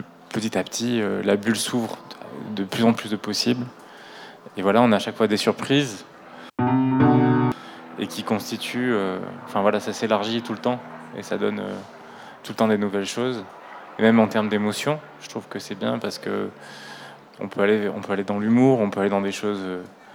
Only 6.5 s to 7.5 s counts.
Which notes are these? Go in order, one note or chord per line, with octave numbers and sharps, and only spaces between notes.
B2
C3
C3
B2 D3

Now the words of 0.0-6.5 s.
petit à petit, euh, la bulle s'ouvre de plus en plus de possibles. Et voilà, on a à chaque fois des surprises